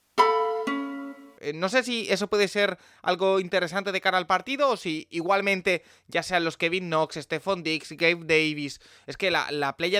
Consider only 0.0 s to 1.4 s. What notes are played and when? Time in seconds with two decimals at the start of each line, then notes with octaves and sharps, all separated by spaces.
0.18 A4 F5 B5
0.67 C#4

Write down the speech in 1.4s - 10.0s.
Eh, no sé si eso puede ser algo interesante de cara al partido o si igualmente, ya sean los Kevin Knox, Stephon Dix, Gabe Davis, es que la, la playa